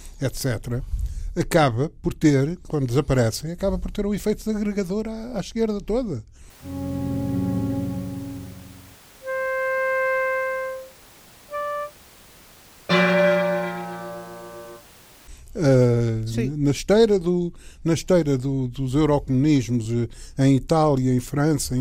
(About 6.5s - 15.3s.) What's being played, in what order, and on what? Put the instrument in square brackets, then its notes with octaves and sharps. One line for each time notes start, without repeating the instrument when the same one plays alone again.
[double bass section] F1 A2 C3 F#3 C#4
[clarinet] C5
D5
[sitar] A#2 F3 D5